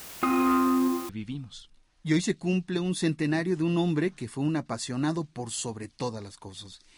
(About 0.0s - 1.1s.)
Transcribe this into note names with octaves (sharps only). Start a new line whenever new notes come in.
C4 F4 D#6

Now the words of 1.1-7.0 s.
vivimos. Y hoy se cumple un centenario de un hombre que fue un apasionado por sobre todas las cosas,